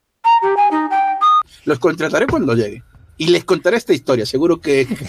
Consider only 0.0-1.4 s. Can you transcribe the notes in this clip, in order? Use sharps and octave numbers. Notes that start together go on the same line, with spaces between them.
A#5
G4
G#5
D#4
G5
D#6